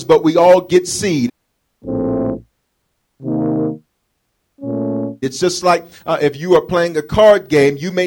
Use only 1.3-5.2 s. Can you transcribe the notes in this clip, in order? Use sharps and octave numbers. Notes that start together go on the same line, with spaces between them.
A#1 A2 A3 C4
C3 D#3 A#3 D#4
A#2 A3 C#4